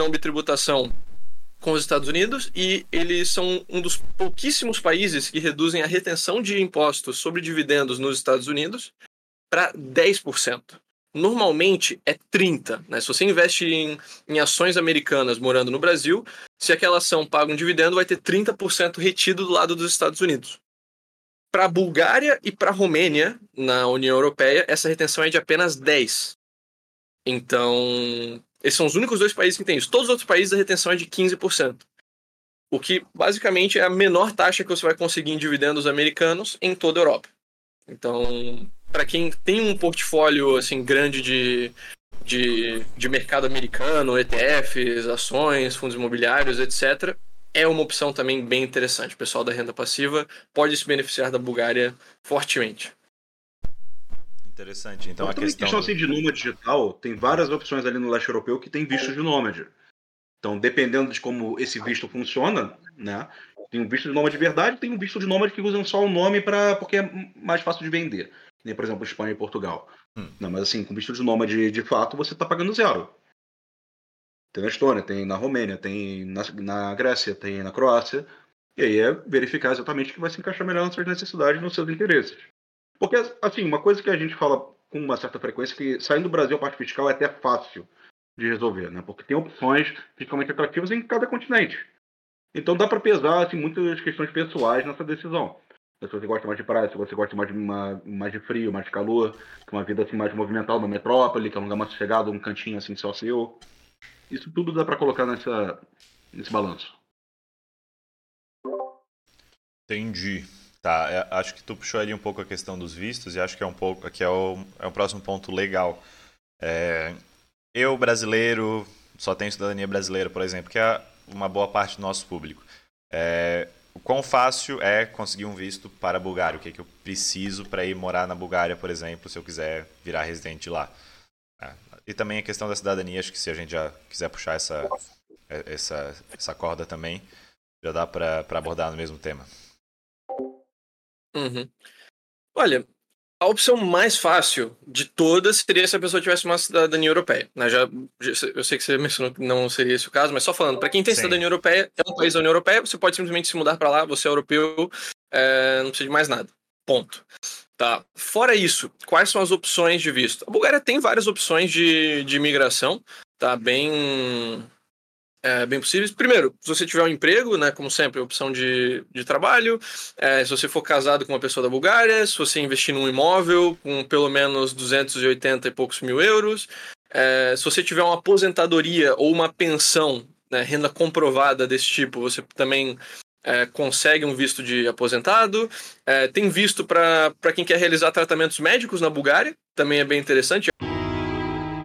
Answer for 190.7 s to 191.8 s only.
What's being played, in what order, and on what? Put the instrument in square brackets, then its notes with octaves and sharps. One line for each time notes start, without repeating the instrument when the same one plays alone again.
[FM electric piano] G1 E2 G#5 [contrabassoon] B2 [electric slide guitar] D#3 [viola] E4 G#4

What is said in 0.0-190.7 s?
não bitributação com os Estados Unidos e eles são um dos pouquíssimos países que reduzem a retenção de impostos sobre dividendos nos Estados Unidos para 10% normalmente é 30. Né? Se você investe em, em ações americanas morando no Brasil, se aquela ação paga um dividendo, vai ter 30% retido do lado dos Estados Unidos. Para a Bulgária e para a Romênia, na União Europeia, essa retenção é de apenas 10. Então, esses são os únicos dois países que têm isso. Todos os outros países a retenção é de 15%. O que basicamente é a menor taxa que você vai conseguir em dividendos americanos em toda a Europa. Então, para quem tem um portfólio assim grande de, de, de mercado americano, ETFs, ações, fundos imobiliários, etc., é uma opção também bem interessante. O pessoal da renda passiva pode se beneficiar da Bulgária fortemente. Interessante. Então, a questão, questão assim, de nômade digital, tem várias opções ali no leste europeu que tem visto de nômade. Então, dependendo de como esse visto funciona, né? Tem um visto de nômade de verdade, tem um visto de nômade que usam só o nome para porque é mais fácil de vender nem, por exemplo, Espanha e Portugal. Hum. Não, mas assim, com visto de nômade de fato, você está pagando zero. Tem na Estônia, tem na Romênia, tem na, na Grécia, tem na Croácia. E aí é verificar exatamente o que vai se encaixar melhor nas suas necessidades, nos seus interesses. Porque, assim, uma coisa que a gente fala com uma certa frequência é que saindo do Brasil a parte fiscal é até fácil de resolver, né? Porque tem opções fiscalmente atrativas em cada continente. Então dá para pesar assim, muitas questões pessoais nessa decisão. Se você gosta mais de praia, se você gosta mais de, uma, mais de frio, mais de calor, uma vida assim mais movimental, uma metrópole, que é um lugar mais sossegado, um cantinho assim só seu. Isso tudo dá para colocar nessa, nesse balanço. Entendi. Tá, é, acho que tu puxou ali um pouco a questão dos vistos e acho que é um pouco que é o, é um próximo ponto legal. É, eu, brasileiro, só tenho cidadania brasileira, por exemplo, que é uma boa parte do nosso público. É, o quão fácil é conseguir um visto para a Bulgária? O que, é que eu preciso para ir morar na Bulgária, por exemplo, se eu quiser virar residente lá? É. E também a questão da cidadania, acho que se a gente já quiser puxar essa, essa, essa corda também, já dá para abordar no mesmo tema. Uhum. Olha, a opção mais fácil de todas seria se a pessoa tivesse uma cidadania europeia. Né? Já, eu sei que você mencionou que não seria esse o caso, mas só falando, para quem tem Sim. cidadania europeia, é um país da União Europeia, você pode simplesmente se mudar para lá, você é europeu, é, não precisa de mais nada. Ponto. Tá. Fora isso, quais são as opções de visto? A Bulgária tem várias opções de, de imigração, tá bem é, bem possíveis. Primeiro, se você tiver um emprego, né, como sempre, opção de, de trabalho. É, se você for casado com uma pessoa da Bulgária, se você investir num imóvel com pelo menos 280 e poucos mil euros. É, se você tiver uma aposentadoria ou uma pensão, né, renda comprovada desse tipo, você também é, consegue um visto de aposentado. É, tem visto para quem quer realizar tratamentos médicos na Bulgária, também é bem interessante.